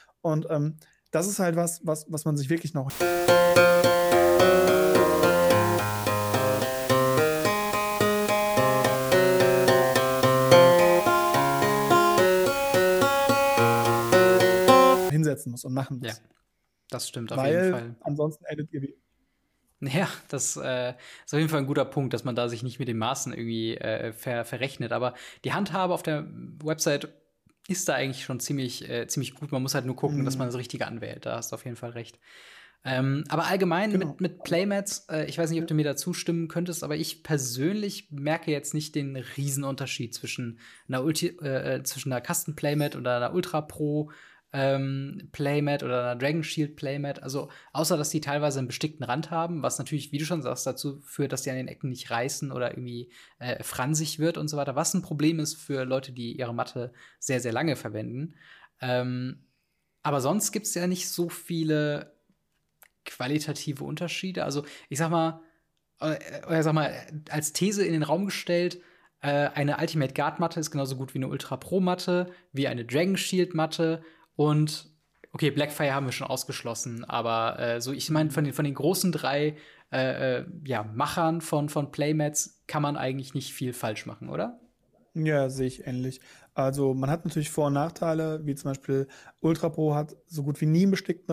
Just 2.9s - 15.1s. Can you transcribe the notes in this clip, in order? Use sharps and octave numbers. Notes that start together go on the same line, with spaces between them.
F3
F3
F3
F3
F2
F#3
D#3
F2
F3
G#2
G#2
G#2
C3
C3
C3
D#3
G#3
G#3
G#3
G#3
C3
C3
F#3
C3
C3
C3
C3
F3
G#3
F4
C#3
G#3
F4
F#3
C#4
F#3
C#4
C#4
A#2
A#2
F#3
F#3
C4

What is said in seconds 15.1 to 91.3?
hinsetzen muss und machen muss. Ja, das stimmt auf Weil jeden Fall. Ansonsten endet ihr ja, das äh, ist auf jeden Fall ein guter Punkt, dass man da sich nicht mit den Maßen irgendwie äh, ver verrechnet. Aber die Handhabe auf der Website ist da eigentlich schon ziemlich, äh, ziemlich gut. Man muss halt nur gucken, mhm. dass man das Richtige anwählt. Da hast du auf jeden Fall recht. Ähm, aber allgemein genau. mit, mit Playmats, äh, ich weiß nicht, ob du mir da zustimmen könntest, aber ich persönlich merke jetzt nicht den Riesenunterschied zwischen einer, Ulti äh, äh zwischen einer Custom Playmat oder einer Ultra Pro ähm, Playmat oder einer Dragon Shield Playmat. Also außer dass die teilweise einen bestickten Rand haben, was natürlich, wie du schon sagst, dazu führt, dass die an den Ecken nicht reißen oder irgendwie äh, fransig wird und so weiter. Was ein Problem ist für Leute, die ihre Matte sehr, sehr lange verwenden. Ähm, aber sonst gibt's ja nicht so viele qualitative Unterschiede. Also ich sag mal, äh, oder sag mal, als These in den Raum gestellt, äh, eine Ultimate Guard Matte ist genauso gut wie eine Ultra Pro Matte, wie eine Dragon Shield Matte und okay, Blackfire haben wir schon ausgeschlossen, aber äh, so ich meine von den von den großen drei äh, äh, ja Machern von von Playmats kann man eigentlich nicht viel falsch machen, oder? Ja, sehe ich ähnlich. Also man hat natürlich Vor- und Nachteile, wie zum Beispiel Ultra Pro hat so gut wie nie einen bestickten